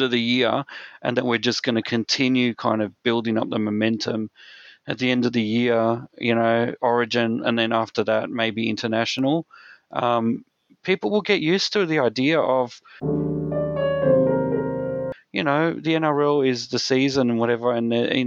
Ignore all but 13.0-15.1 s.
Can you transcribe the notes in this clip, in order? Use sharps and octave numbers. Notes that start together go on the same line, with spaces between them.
D#2 C#3 F#3 A3 D4
D5
C#5
F2 C3 D#3 F#3 A#3 C5
A#4
A#4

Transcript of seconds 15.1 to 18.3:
you know, the NRL is the season and whatever, and you